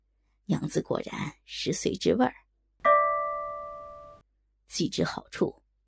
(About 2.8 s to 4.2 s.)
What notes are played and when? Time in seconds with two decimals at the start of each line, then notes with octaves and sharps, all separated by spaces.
2.85 D5 E5 D6 B6